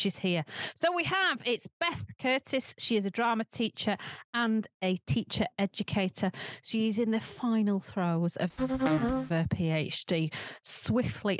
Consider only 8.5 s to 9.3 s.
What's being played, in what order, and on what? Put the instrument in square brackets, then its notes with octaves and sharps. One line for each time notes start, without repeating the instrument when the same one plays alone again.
[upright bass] D#3 [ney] C4
[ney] C4
[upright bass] C3
[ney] C4
[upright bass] D#3 [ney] D#4
[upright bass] C3 [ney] A#3
[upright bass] D#3 [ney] C4